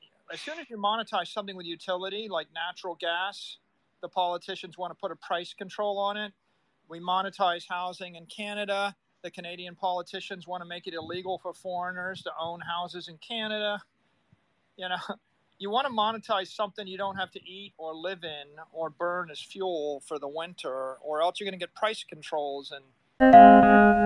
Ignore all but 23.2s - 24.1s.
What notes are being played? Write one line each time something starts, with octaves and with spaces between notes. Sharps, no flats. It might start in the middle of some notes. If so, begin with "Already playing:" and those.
Already playing: C4 D#5
G#3 F5
G#3